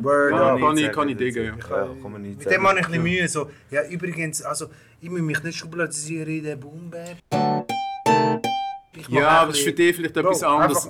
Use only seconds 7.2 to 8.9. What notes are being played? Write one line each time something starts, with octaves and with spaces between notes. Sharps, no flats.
G2 D3 F#3 A3 A5
G5
D2 C3 D#3 A3 A5
G5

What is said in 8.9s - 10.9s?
Ich mache Ja, aber das ist für dich vielleicht Bro, etwas anderes.